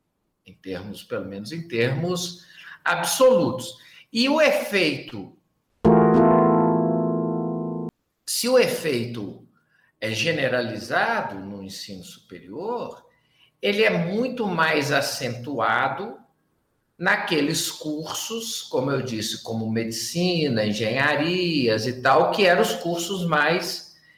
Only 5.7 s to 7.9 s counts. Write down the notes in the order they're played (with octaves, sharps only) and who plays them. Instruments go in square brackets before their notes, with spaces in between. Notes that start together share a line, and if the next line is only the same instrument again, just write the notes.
[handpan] E3 A3 F4 F#4 G#4 A#4
B3 E4 F4 A4